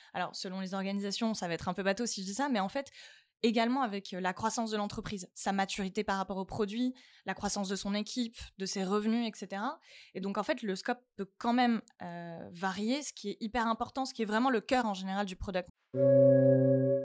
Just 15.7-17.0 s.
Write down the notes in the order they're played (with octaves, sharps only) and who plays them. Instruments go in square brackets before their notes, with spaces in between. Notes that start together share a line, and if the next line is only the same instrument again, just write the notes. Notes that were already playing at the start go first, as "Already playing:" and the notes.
[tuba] C3 [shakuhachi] C#5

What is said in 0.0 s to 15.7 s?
Alors, selon les organisations, ça va être un peu bateau si je dis ça, mais en fait, également avec la croissance de l'entreprise, sa maturité par rapport au produit, la croissance de son équipe, de ses revenus, etc. Et donc en fait, le scope peut quand même euh, varier. Ce qui est hyper important, ce qui est vraiment le cœur en général du product